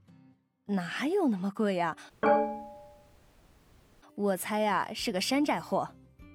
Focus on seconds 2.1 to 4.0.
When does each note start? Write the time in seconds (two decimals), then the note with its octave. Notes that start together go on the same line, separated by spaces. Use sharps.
2.23 A3 D4 D5 G#5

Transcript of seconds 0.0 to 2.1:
哪有那么贵呀？